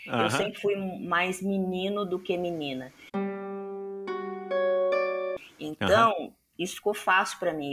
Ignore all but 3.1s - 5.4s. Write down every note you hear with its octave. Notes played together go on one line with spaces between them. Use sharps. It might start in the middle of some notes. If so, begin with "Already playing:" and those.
G3
F#4
C#5
D5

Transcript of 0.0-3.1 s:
Uhum. Eu sempre fui mais menino do que menina.